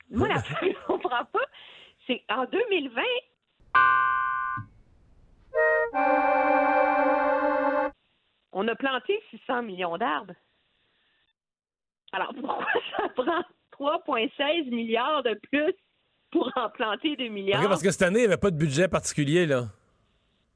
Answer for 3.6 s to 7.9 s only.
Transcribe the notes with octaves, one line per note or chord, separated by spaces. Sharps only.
C6 D6 F#6 G6
A#4 C5 D#5
C#4 D4 C5 G5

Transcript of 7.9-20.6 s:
on a planté 600 millions d'arbres. Alors, pourquoi ça prend 3,16 milliards de plus pour en planter 2 milliards? parce que cette année, il n'y avait pas de budget particulier, là.